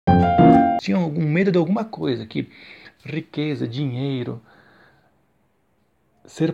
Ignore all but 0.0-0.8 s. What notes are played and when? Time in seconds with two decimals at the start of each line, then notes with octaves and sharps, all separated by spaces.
0.07 F2 G5
0.23 F5
0.38 E3 A#3 C#4 F4 F5
0.53 G5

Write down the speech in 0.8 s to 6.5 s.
tinham algum medo de alguma coisa, que riqueza, dinheiro, ser